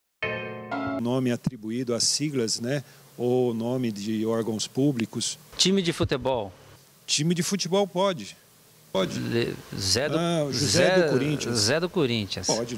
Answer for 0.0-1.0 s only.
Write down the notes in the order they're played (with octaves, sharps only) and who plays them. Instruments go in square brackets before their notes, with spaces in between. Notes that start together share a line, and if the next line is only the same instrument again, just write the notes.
[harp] A#2 F#3 A3 [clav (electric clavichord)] A4 D#5 [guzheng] C5
[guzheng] C#4 E5 [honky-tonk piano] F5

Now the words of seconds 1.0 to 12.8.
nome atribuído às siglas, né? ou nome de órgãos públicos. Time de futebol? Time de futebol pode. Pode. Zé do, ah, José Zé, do Corinthians. Zé do Corinthians. Pode,